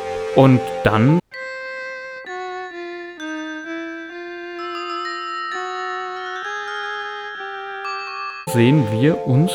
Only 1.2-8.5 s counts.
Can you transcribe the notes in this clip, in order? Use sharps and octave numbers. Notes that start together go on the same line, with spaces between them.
C5 B6
F#4 A6
F4
D#4 G6
E4
F4
E6
D#6
E6
A#6
F#4 A6
F6
F#6
G6
G#4 G#6
F6
G4
D6
C#6
D6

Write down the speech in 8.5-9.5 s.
sehen wir uns